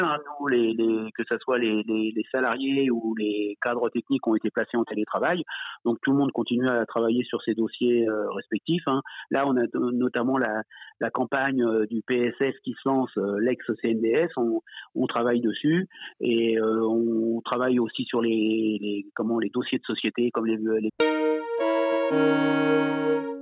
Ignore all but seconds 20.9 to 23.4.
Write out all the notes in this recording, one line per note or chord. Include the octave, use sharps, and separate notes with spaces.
D#4 A#4
E4 C#5
D#3 C#4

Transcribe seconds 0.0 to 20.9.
Hein. Nous, que ce soit les, les, les, salariés ou les cadres techniques ont été placés en télétravail. Donc tout le monde continue à travailler sur ces dossiers euh, respectifs. Hein. Là, on a notamment la, la campagne euh, du PSF qui se lance, euh, l'ex-CNDS. On, on, travaille dessus et on travaille aussi sur les, les, comment, les dossiers de société comme les, les